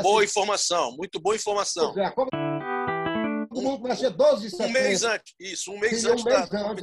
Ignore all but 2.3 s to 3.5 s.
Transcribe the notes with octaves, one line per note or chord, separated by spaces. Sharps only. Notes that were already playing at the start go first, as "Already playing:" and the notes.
D3 E4
B3 G4
E3 G4
E4
A3
D4